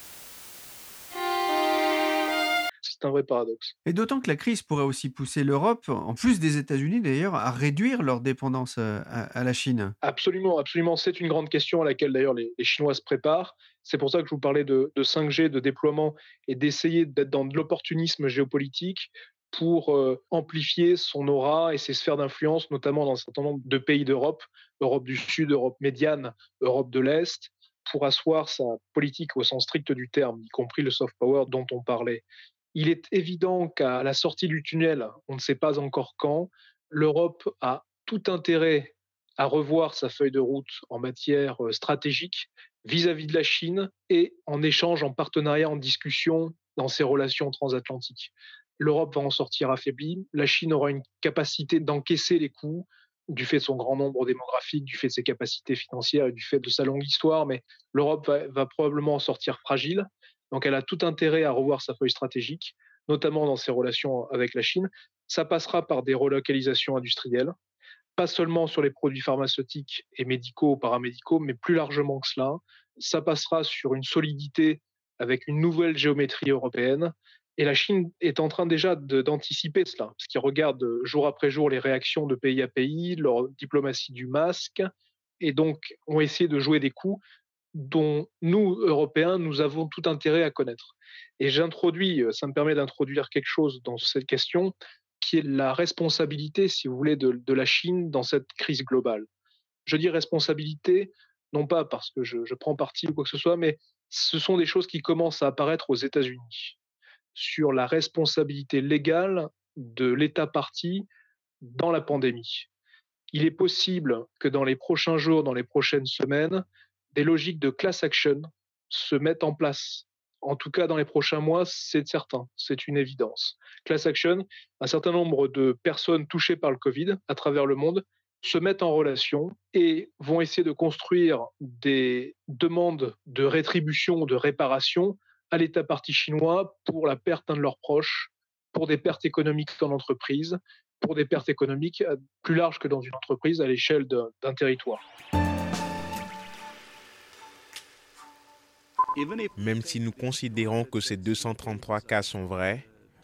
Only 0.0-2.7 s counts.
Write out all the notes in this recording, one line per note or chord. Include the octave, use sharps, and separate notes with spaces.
F4 G4
D#4
F5